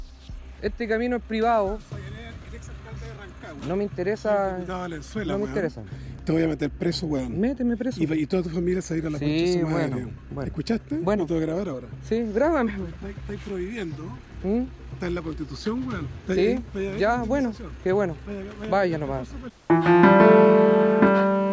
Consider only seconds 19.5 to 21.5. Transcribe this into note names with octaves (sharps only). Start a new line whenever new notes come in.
E3
F3
G3
A3
G3